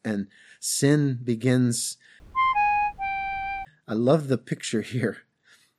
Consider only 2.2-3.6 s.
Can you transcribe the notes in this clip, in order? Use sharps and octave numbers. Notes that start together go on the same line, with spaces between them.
C6
G#5
G5